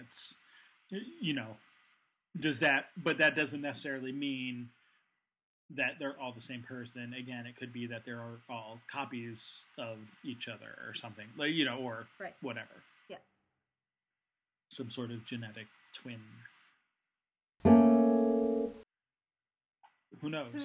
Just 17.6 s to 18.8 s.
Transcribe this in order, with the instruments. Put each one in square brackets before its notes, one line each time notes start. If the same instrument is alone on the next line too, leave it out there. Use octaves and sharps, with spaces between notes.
[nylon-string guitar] A3 A#3 C#4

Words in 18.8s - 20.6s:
Who knows?